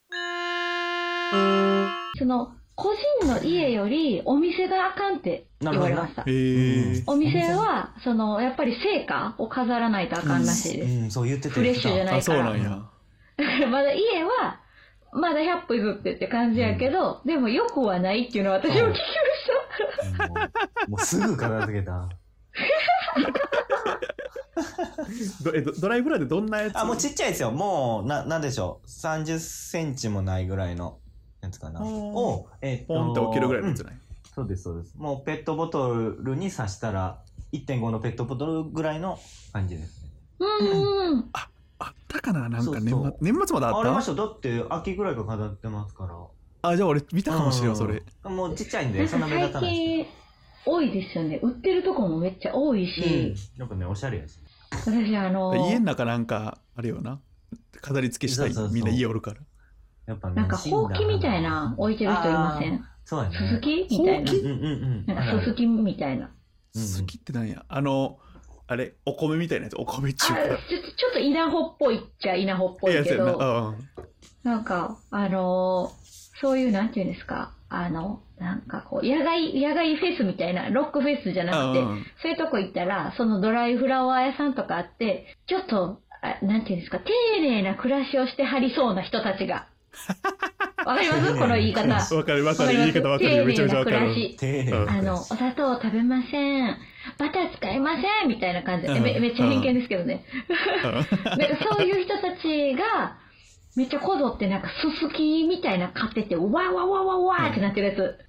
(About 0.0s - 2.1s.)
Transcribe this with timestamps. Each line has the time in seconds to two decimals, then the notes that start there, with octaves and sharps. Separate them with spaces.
0.12 F4 G#6 A6 F#7
1.32 G3 C#6 E6 F7